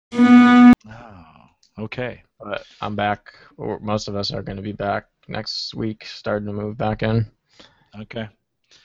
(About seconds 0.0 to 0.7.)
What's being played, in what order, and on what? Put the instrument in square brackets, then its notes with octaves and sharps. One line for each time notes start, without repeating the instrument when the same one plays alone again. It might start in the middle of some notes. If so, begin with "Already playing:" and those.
[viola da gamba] B3